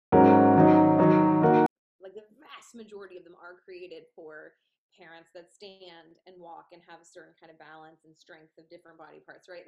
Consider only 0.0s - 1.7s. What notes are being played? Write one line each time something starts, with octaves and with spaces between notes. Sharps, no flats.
G#2 F#3 C#4 F#4 A#4
D#3 F#3 D#4
D#3 F#3 D#4
D#3 A#3 F#4 A#4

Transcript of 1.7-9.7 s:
like the vast majority of them are created for parents that stand and walk and have a certain kind of balance and strength of different body parts, right?